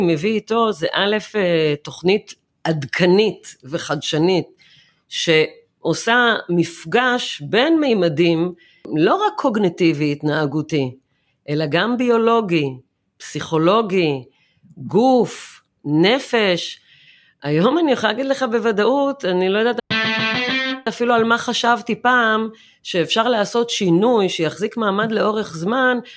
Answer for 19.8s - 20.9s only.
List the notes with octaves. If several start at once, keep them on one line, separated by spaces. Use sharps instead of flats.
A3
A3
A3
B3
C4